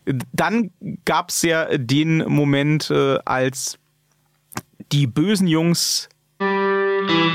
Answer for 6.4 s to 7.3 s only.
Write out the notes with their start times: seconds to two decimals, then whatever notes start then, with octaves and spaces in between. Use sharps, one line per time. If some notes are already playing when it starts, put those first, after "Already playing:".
Already playing: G3
7.09 E3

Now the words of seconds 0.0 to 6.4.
dann gab es ja den Moment, äh, als die bösen Jungs